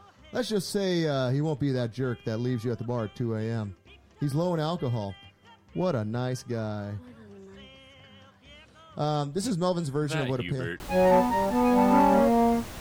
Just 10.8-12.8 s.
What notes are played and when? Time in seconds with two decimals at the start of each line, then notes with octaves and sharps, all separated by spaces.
10.90 F#3 G#5
11.05 A#5
11.11 B3 A5
11.30 G3 A#5
11.51 B3 A5
11.64 G#5
11.71 G3
11.77 A5
11.91 C#4
12.11 A#3